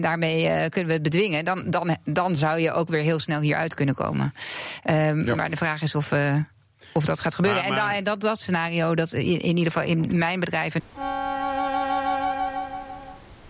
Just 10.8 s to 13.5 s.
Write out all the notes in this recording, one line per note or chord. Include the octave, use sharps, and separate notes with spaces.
C#4 G5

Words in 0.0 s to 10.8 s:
daarmee kunnen we het bedwingen, dan, dan, dan zou je ook weer heel snel hieruit kunnen komen. Um, ja. Maar de vraag is of. Uh, of dat gaat gebeuren. Maar, maar... En, da, en, dat, dat scenario, dat in, in, ieder geval in mijn bedrijf en